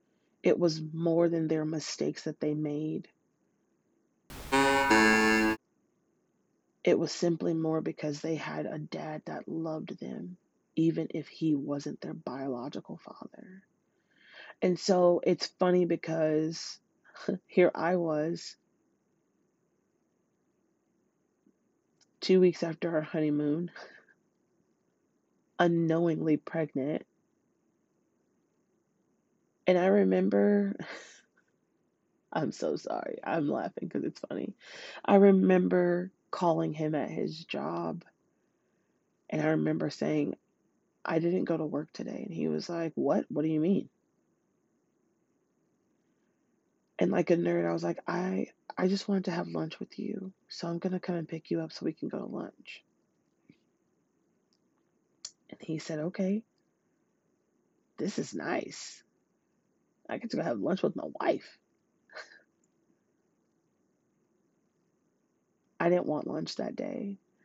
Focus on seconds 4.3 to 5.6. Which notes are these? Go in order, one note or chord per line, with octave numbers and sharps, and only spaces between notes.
C#3
A2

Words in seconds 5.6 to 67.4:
It was simply more because they had a dad that loved them, even if he wasn't their biological father. And so it's funny because here I was two weeks after our honeymoon, unknowingly pregnant. And I remember, I'm so sorry. I'm laughing because it's funny. I remember calling him at his job. And I remember saying, I didn't go to work today. And he was like, What? What do you mean? And like a nerd, I was like, I I just wanted to have lunch with you. So I'm gonna come and pick you up so we can go to lunch. And he said, Okay. This is nice. I get to go have lunch with my wife. I didn't want lunch that day.